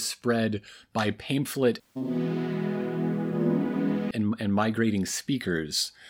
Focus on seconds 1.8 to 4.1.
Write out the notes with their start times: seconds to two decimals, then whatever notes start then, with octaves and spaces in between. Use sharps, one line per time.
1.96 C3
2.01 B2 E3 G#3 B3
3.12 B2 E3 G#3 B3
3.30 A#2
3.49 F#2
3.61 F2
3.68 F#2